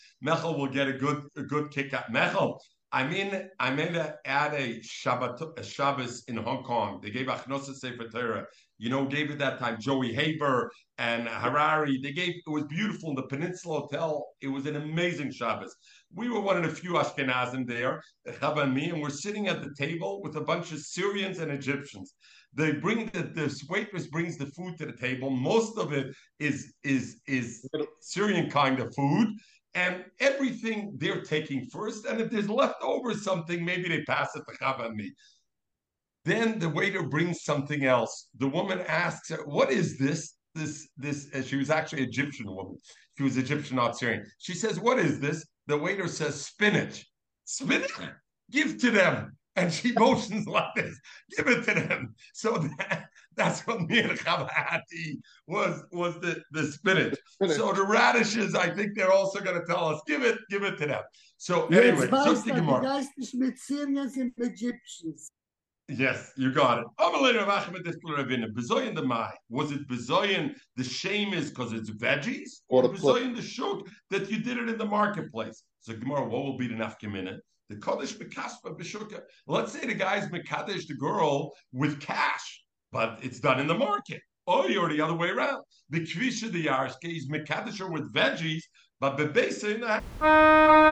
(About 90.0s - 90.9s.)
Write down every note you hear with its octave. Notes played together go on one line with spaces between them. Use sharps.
D#4
D#4